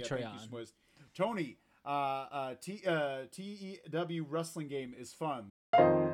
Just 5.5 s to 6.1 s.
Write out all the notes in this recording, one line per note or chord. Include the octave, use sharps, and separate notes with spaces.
F5
F2 D#3 C5 D#5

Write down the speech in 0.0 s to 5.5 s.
Thank you, Patreon. Swizz. Tony, uh, uh, T uh, TEW wrestling game is fun.